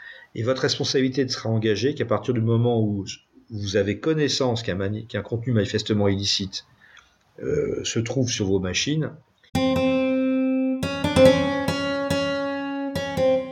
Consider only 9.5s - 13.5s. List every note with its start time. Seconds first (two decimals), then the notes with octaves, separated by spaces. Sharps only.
9.55 C4
9.76 C4
10.83 C#4
11.04 D4
11.16 C4
11.25 C#4
11.68 C#4
12.10 C#4
12.95 C#4
13.17 C4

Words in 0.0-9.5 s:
Et votre responsabilité sera engagée qu'à partir du moment où vous avez connaissance qu'un contenu manifestement illicite euh, se trouve sur vos machines